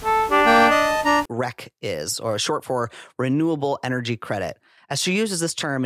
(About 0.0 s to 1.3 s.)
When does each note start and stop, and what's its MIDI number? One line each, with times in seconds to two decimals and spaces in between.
0.05 0.25 69
0.31 0.92 62
0.31 0.41 67
0.46 0.67 58
0.46 0.67 79
0.70 1.01 75
0.70 1.01 81
1.05 1.19 62
1.05 1.19 82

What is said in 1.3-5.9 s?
REC is, or short for Renewable Energy Credit, as she uses this term